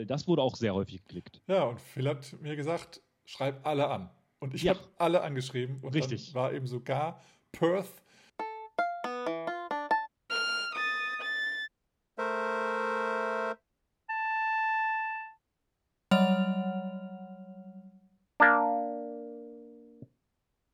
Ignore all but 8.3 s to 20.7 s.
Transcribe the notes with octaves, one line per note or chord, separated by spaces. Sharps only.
A4
F5
B3
E3
F4
D4
A5
F6
D#6 A6
A6
A3 A#4 C5 E5
A5
F#3 G3 C#5 F#5 F6 F7
A#3 D4